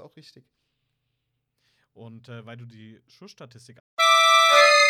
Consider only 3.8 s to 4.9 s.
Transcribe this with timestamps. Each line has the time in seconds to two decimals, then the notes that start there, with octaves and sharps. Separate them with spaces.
3.99 E5 D6
4.50 D5 D#6 C7